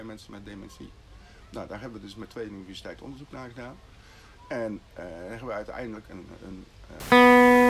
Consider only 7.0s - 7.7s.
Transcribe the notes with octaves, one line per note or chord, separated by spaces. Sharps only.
B3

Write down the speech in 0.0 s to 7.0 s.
mensen met dementie? Nou, daar hebben we dus met twee universiteiten onderzoek naar gedaan. En eh, daar hebben we uiteindelijk een, een